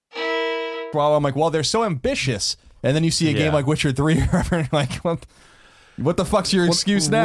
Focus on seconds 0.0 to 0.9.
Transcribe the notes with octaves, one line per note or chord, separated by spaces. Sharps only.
E4 A#4